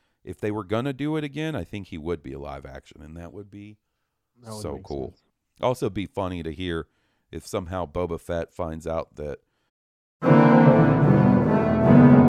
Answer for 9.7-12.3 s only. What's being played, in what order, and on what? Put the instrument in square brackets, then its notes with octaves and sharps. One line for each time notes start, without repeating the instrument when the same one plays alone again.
[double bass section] D3 E3 A#3 C4
A#1 D3 E3
G1 E2 B2 B3
G#1 E2 B2 A3
F#1 F#2 D#3 G#3 B3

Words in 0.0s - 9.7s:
if they were gonna do it again, I think he would be a live action, and that would be That would so cool. sense. Also, be funny to hear if somehow Boba Fett finds out that